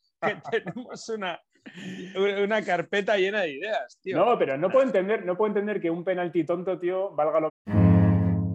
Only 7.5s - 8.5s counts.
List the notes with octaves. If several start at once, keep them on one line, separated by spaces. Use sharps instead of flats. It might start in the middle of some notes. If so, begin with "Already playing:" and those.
F2 G#2